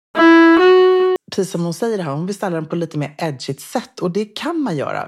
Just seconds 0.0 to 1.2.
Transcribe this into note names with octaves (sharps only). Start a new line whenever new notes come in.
E4
F#4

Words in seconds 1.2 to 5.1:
precis som hon säger här, hon vill ställa den på lite mer edgigt sätt. Och det kan man göra.